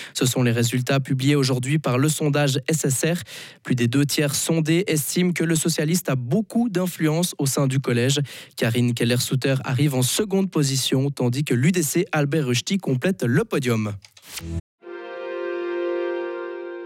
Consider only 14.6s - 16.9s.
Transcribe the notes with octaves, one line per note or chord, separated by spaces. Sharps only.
F4 G4 A#4 C5